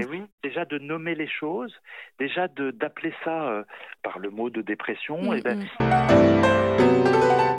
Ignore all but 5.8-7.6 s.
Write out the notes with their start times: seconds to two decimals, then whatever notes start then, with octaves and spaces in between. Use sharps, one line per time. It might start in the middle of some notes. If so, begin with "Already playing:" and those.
Already playing: C2 C3 E3 A3 C4 A4
5.91 F#5
6.08 G2 E3 A3 C4 E4 D5
6.43 C5
6.78 C3 F#3 B3
7.05 G4
7.13 A4
7.21 B4
7.30 F#5
7.39 A5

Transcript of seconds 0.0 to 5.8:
Ben oui, déjà de nommer les choses, déjà d'appeler ça euh, par le mot de dépression, mmh, et ben mmh.